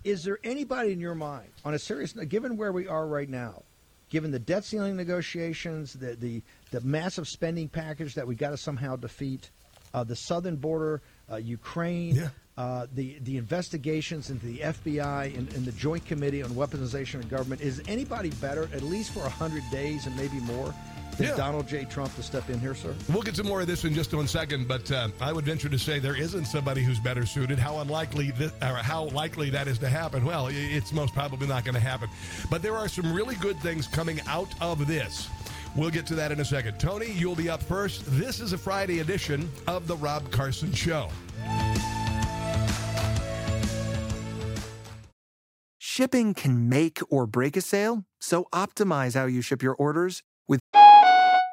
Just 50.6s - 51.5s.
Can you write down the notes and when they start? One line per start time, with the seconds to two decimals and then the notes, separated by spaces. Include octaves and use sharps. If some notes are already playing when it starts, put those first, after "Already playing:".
50.74 G#5
51.04 F#5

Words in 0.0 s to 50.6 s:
Is there anybody in your mind, on a serious note, given where we are right now, given the debt ceiling negotiations, the the, the massive spending package that we've got to somehow defeat, uh, the southern border, uh, Ukraine, yeah. uh, the the investigations into the FBI and, and, the Joint Committee on Weaponization of Government. Is anybody better, at least for hundred days and maybe more? Than Yeah. Donald J. Trump to step in here, sir? We'll get some more of this in just one second, but uh, I would venture to say there isn't somebody who's better suited. How unlikely, th- or how likely that is to happen? Well, it's most probably not going to happen. But there are some really good things coming out of this. We'll get to that in a second. Tony, you'll be up first. This is a Friday edition of the Rob Carson Show. Shipping can make or break a sale, so optimize how you ship your orders with